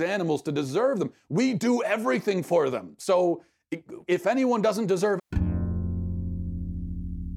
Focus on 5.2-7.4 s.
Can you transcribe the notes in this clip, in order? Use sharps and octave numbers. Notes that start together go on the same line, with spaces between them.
D1 F2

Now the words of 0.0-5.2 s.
animals to deserve them? We do everything for them. So if anyone doesn't deserve